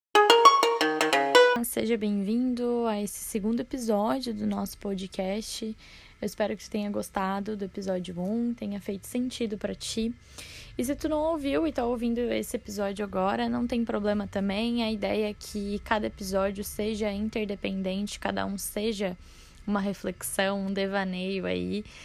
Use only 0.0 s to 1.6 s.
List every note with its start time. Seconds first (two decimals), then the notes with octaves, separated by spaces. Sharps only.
0.15 G#4
0.30 A#4
0.45 C#6
0.63 A#4
0.81 D#3
1.01 D#3
1.13 C#3
1.35 B4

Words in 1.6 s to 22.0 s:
Olá, seja bem-vindo a esse segundo episódio do nosso podcast. Eu espero que você tenha gostado do episódio 1, tenha feito sentido para ti. E se tu não ouviu e tá ouvindo esse episódio agora, não tem problema também. A ideia é que cada episódio seja interdependente, cada um seja uma reflexão, um devaneio aí